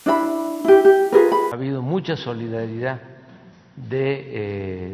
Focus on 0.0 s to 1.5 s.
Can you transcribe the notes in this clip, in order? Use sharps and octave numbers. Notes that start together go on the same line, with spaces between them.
D4 E4 D#5 B5
E4 G4
G4
F4 G#4 A#4 B4
B5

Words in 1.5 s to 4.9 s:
habido mucha solidaridad de